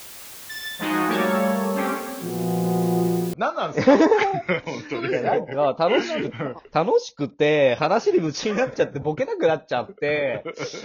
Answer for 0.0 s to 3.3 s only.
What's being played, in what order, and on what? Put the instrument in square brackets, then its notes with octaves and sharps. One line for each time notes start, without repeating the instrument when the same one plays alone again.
[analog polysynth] A6
F3 G#3 D#4 F#4
G3 A3 A#3 A4 C#5
C4 C#4 G4
[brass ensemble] A#2 F3 G#3 B3 F4 F#4